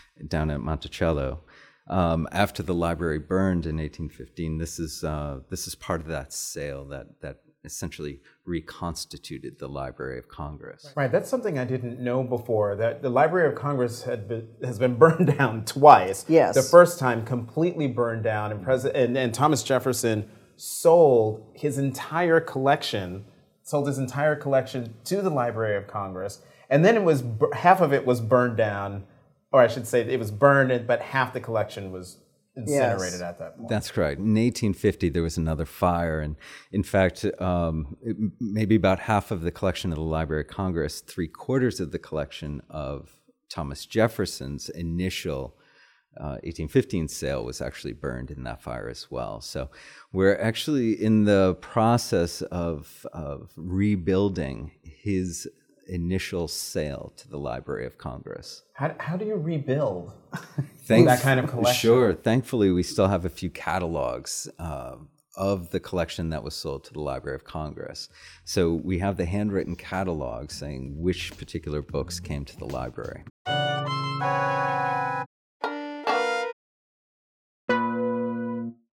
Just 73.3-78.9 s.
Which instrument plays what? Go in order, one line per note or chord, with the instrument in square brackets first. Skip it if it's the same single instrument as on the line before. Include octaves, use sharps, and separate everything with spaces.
[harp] A#2 C#3 E3 [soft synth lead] D5 [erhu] F#5
[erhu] C6 [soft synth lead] E6
[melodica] C4 B4 G#5 [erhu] C#5 [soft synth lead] F#5
[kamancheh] D4 [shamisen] A#4
[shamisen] A#3 D4 F#4 [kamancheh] A#4 B4 [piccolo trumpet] F5
[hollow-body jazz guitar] A#2 [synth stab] B4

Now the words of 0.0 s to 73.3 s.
down at Monticello. Um, after the library burned in 1815, this is, uh, this is part of that sale that, that essentially reconstituted the Library of Congress. Right, that's something I didn't know before. That the Library of Congress had been, has been burned down twice. Yes. The first time completely burned down, and, Pres- and, and Thomas Jefferson sold his entire collection, sold his entire collection to the Library of Congress, and then it was half of it was burned down, or I should say it was burned, but half the collection was incinerated at that point. That's correct. In 1850, there was another fire, and in fact, um, it- maybe about half of the collection of the Library of Congress, three quarters of the collection of Thomas Jefferson's initial uh, 1815 sale was actually burned in that fire as well. So we're actually in the process of, of rebuilding his initial sale to the Library of Congress. How, how do you rebuild? Thank- that kind of collection? Sure. Thankfully, we still have a few catalogs uh, of the collection that was sold to the Library of Congress. So we have the handwritten catalog saying which particular books came to the library.